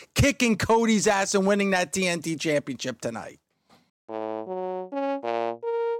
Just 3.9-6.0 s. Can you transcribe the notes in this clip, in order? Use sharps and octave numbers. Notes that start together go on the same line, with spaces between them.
A2
F#3
C#4
A#2
A#4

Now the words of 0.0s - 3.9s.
kicking Cody's ass and winning that TNT championship tonight.